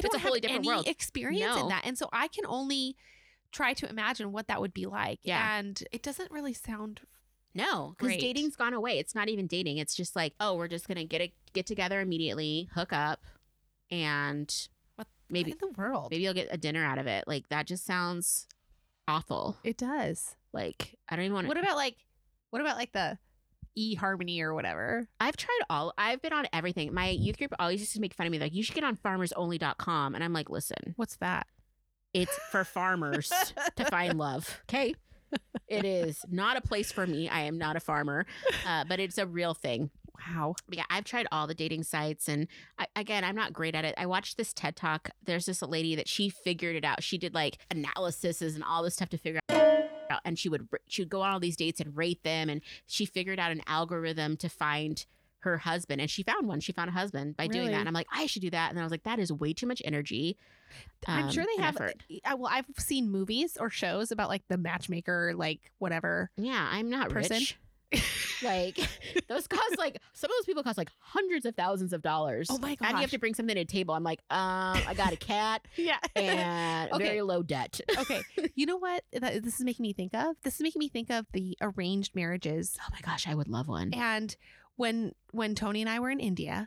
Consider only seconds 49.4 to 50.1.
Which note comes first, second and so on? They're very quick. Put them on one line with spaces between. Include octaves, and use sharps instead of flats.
D4 F4 D#4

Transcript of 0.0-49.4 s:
don't have any world. experience No. in that, and so I can only try to imagine what that would be like. Yeah. And it doesn't really sound. No, because dating's gone away. It's not even dating. It's just like, oh, we're just gonna get a, get together immediately, hook up, and maybe in the world? maybe you'll get a dinner out of it. Like that just sounds awful. It does. Like I don't even want What about like? What about like the e harmony or whatever? I've tried all. I've been on everything. My youth group always used to make fun of me. Like you should get on FarmersOnly.com, and I'm like, listen, What's that? it's for farmers to find love. Okay. It is not a place for me. I am not a farmer, uh, but it's a real thing. Wow. But yeah, I've tried all the dating sites, and I, again, I'm not great at it. I watched this TED talk. There's this lady that she figured it out. She did like analysis and all this stuff to figure